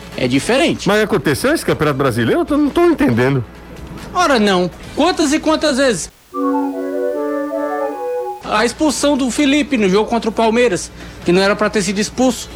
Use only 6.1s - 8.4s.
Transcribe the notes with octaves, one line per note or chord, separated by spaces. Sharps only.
C#4 F#4 B4 D6
C#6
A5
G#5
C#4 F#4 B4 E5
C#5
D5
D5
D4 A4 C#5
D4 A4 C#5 E5
D5
F#5
G#5
F#4 B4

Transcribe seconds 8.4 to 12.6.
A expulsão do Felipe no jogo contra o Palmeiras, que não era para ter sido expulso.